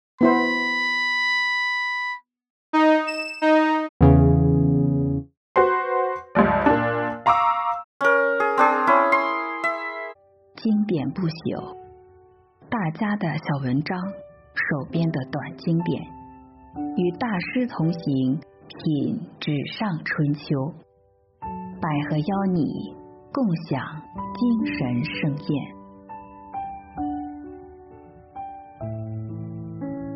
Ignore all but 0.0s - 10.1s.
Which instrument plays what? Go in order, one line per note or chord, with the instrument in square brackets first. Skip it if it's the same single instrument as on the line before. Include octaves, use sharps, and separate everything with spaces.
[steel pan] B3 E4 C5 [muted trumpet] B5
[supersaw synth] D#4
E7
D#4
[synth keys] E2 C#3
[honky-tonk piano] F#4 B4 C5 C6
C#2 G2 F3 D5
A#2 D4
F5 A#5 C#6 D6 E6
[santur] C#4 A#4
G#4
C4 D4 G#4
C#4 E4
C6
E5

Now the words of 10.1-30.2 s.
经典不朽。大家的小文章，手边的短经典，与大师同行，品纸上春秋。百合邀你共享精神盛宴。